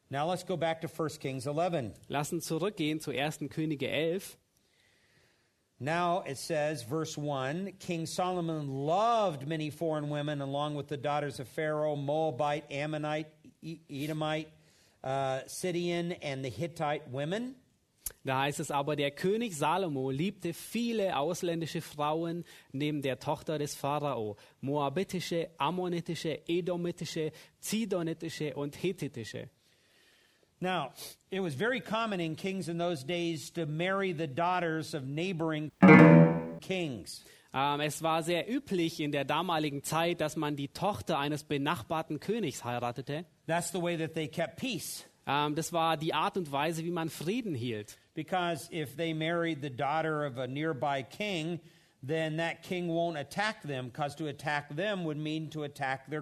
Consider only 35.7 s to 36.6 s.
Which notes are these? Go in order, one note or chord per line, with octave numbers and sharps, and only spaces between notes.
F#2
D#3
B2
E2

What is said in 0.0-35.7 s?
Now let's go back to 1 Kings 11. Lass uns zurückgehen zu 1. Könige 11. Now it says, verse 1 King Solomon loved many foreign women, along with the daughters of Pharaoh, Moabite, Ammonite, E- Edomite, uh, Sidon, and the Hittite women. Da heißt es aber, der König Salomo liebte viele ausländische Frauen neben der Tochter des Pharao, moabitische, ammonitische, edomitische, zidonitische und hethitische. Now, it was very common in kings in those days to marry the daughters of neighboring